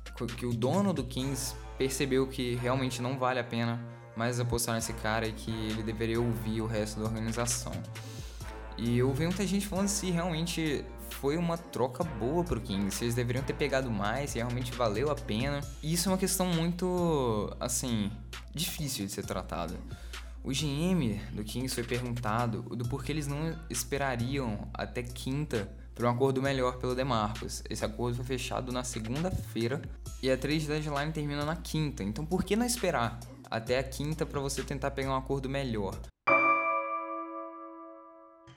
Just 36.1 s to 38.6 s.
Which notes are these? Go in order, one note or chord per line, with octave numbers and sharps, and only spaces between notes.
E4 C#5 D6 D7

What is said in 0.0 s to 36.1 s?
que o dono do Kings percebeu que realmente não vale a pena mais apostar nesse cara e que ele deveria ouvir o resto da organização. E eu vi muita gente falando se realmente foi uma troca boa pro Kings. Eles deveriam ter pegado mais, realmente valeu a pena. E isso é uma questão muito, assim, difícil de ser tratada. O GM do Kings foi perguntado do porquê eles não esperariam até quinta para um acordo melhor pelo DeMarcus. Esse acordo foi fechado na segunda-feira e a trade deadline termina na quinta. Então por que não esperar até a quinta para você tentar pegar um acordo melhor?